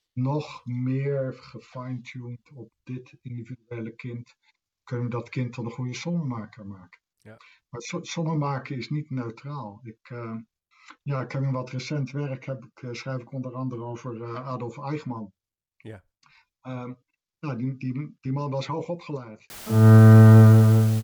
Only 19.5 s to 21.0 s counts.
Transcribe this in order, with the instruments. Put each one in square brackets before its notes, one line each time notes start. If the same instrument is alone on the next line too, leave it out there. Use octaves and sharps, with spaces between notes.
[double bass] A2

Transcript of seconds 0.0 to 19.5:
nog meer gefine-tuned op dit individuele kind, kunnen we dat kind tot een goede sommemaker maken. Ja. Maar sommen maken is niet neutraal. Ik, uh, ja, ik heb in wat recent werk heb ik, uh, schrijf ik onder andere over uh, Adolf Eichmann. Ja. Um, nou, die, die, die man was hoog opgeleid.